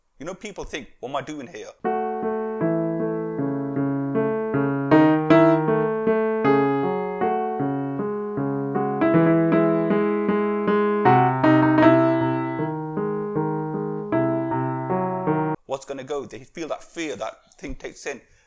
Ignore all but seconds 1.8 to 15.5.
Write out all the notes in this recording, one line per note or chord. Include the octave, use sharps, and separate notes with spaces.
A3 F#4
A3
E3 E4
A3
C#3
C#3
A3
C#3
D#3 D#4
D#3 E4
A3
A3
C#3 G#4
F#3
A3 F#4
C#3
G#3
C#3
G#3 F#4
E4
E3
E4
G#3 E4
G#3
G#3
G#3
C3 F#4
C3 D#4
D#4
D#4
C3 E4
C3
D#3
G#3
D#3
G#3
C3 E4
C3
F#3
D#3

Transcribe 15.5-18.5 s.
What's going to go? They feel that fear, that thing takes in.